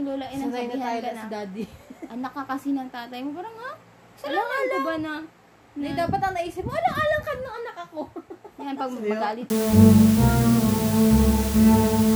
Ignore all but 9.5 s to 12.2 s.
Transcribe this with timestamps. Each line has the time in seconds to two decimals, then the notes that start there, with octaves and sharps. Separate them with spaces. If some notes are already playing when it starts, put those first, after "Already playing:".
Already playing: A3
9.71 G1 G2
10.17 C2 B2 A#3
10.62 G#1 G#2 A3
11.09 C#2 C#3
11.55 G#1 G2 A3